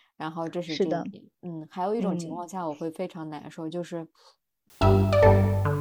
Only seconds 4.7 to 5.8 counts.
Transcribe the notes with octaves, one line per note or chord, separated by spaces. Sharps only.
G1 G2 G3 E5
D5
G1 G2 G3 A4
D3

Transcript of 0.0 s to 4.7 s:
然后这是是的，嗯，还有一种情况下我会非常难受，就是。